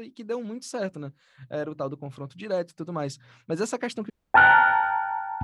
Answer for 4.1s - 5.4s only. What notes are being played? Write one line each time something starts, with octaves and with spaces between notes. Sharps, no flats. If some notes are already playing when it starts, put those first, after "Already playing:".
G5 A5 A#5 F6 F#6